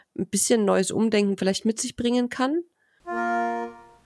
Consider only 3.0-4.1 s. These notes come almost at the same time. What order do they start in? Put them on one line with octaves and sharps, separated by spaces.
F4 A#3 A#4